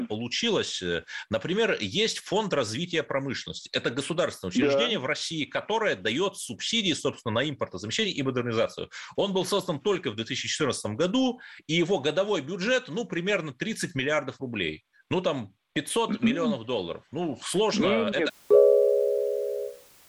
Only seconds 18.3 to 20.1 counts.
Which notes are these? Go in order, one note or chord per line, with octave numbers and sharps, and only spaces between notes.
G#4 B4 C#5 D#5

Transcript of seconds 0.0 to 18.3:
mm. получилось. Например, есть фонд развития промышленности. Это государственное учреждение да. в России, которое дает субсидии, собственно, на импортозамещение и модернизацию. Он был создан только в 2014 году, и его годовой бюджет, ну, примерно 30 миллиардов рублей. Ну, там 500 миллионов долларов. Ну, сложно. Ну, нет, это,